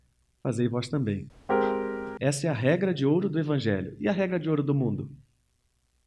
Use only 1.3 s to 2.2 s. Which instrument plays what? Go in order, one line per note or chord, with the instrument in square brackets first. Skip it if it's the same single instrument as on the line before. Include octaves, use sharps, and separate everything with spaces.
[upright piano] G#3 C4 G4 A#4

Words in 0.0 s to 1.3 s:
fazei vós também.